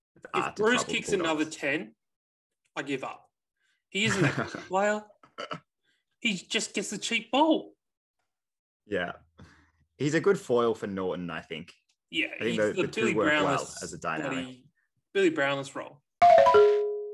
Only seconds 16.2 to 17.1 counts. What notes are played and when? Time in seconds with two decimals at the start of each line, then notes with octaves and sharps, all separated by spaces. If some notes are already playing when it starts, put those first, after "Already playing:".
16.22 F5
16.30 E5
16.38 C#5
16.46 B5
16.54 G#4